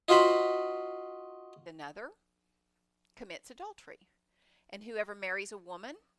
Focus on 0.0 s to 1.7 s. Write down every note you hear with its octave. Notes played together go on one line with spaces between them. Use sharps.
D#4 F4 F#4 C5 B5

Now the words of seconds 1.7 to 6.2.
another commits adultery. And whoever marries a woman